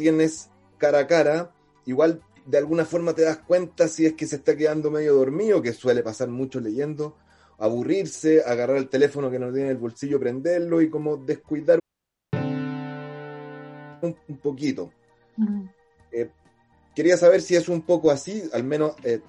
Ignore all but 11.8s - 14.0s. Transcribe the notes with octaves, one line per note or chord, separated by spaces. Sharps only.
D3 C4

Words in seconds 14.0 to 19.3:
un, poquito. Eh, quería saber si es un poco así, al menos eh,